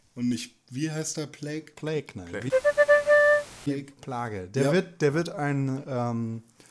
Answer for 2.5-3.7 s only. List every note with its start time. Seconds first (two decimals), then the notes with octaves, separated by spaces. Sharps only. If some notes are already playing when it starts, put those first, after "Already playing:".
2.52 C5
2.64 D5
2.77 D5
2.88 D5
3.07 D5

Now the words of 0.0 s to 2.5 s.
und nicht, wie heißt der Plague? Plague Knight, Plague.